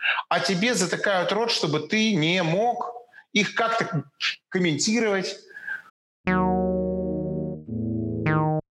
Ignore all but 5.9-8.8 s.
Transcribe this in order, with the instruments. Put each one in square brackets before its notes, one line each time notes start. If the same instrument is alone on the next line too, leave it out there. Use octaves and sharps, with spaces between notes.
[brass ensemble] D#2 [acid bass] F#3
[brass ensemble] E2 A2
[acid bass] D#3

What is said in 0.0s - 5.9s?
а тебе затыкают рот, чтобы ты не мог их как-то комментировать,